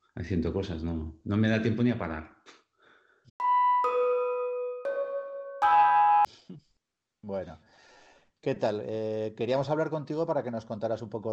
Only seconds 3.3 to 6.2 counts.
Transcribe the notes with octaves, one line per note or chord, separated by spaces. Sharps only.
B5
B4 D#6
C#5
G#5 B5 D#6 E6 G6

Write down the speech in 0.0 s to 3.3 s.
haciendo cosas, ¿no? No me da tiempo ni a parar.